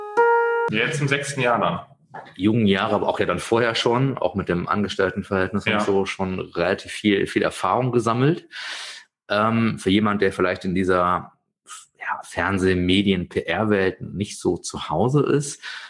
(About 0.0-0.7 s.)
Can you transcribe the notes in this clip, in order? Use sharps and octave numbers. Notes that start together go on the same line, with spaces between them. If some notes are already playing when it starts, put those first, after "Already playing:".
Already playing: G#4
A#4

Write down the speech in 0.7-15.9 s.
Jetzt im sechsten Jahr dann jungen Jahre, aber auch ja dann vorher schon, auch mit dem Angestelltenverhältnis ja. und so, schon relativ viel, viel Erfahrung gesammelt. Ähm, für jemand, der vielleicht in dieser ja, Fernseh-, Medien-, PR-Welt nicht so zu Hause ist,